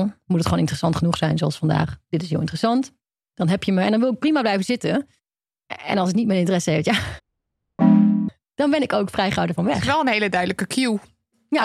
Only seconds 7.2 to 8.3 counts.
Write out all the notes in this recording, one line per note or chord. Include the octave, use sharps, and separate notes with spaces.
F3 G#3 B3 D4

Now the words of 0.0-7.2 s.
Moet het gewoon interessant genoeg zijn, zoals vandaag. Dit is heel interessant. Dan heb je me, en dan wil ik prima blijven zitten. En als het niet mijn interesse heeft, ja,